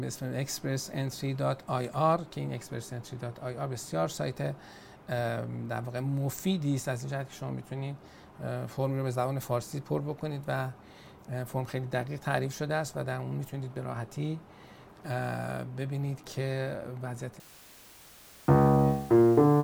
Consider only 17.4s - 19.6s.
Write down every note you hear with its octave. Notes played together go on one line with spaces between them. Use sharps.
C#2
A#2
D3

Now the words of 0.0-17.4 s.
به اسم expressentry.ir که این expressentry.ir بسیار سایت در واقع مفیدی است از این جهت که شما می‌تونید فرم رو به زبان فارسی پر بکنید و فرم خیلی دقیق تعریف شده است و در اون می‌تونید به راحتی ببینید که وضعیت